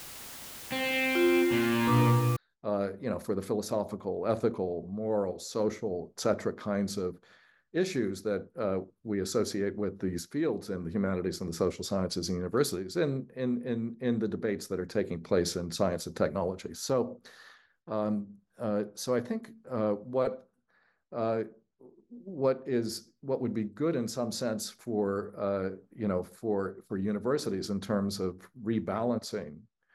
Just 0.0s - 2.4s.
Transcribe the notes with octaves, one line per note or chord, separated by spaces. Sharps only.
C4
F4
A#2
B2 D4 D6